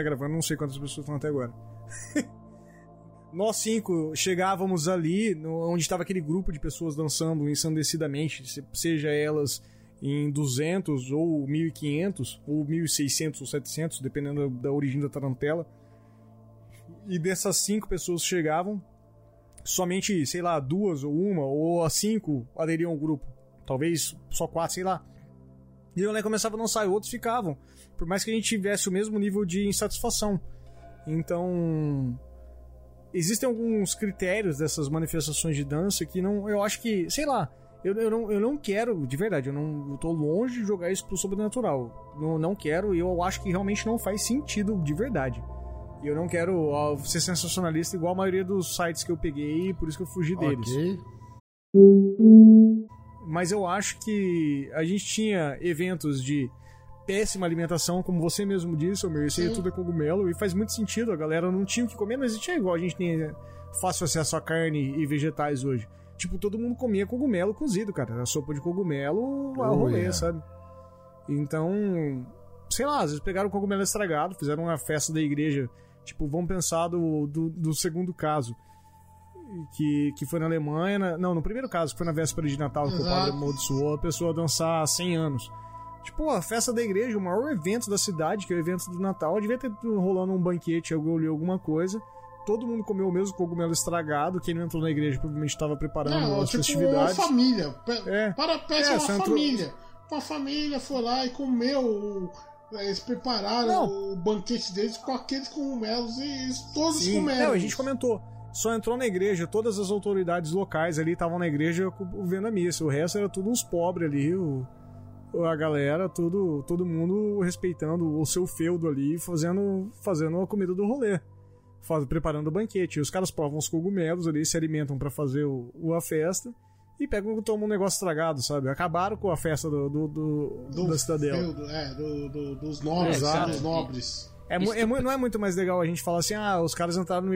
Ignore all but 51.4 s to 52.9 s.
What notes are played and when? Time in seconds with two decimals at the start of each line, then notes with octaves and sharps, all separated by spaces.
51.75 G3
52.19 A3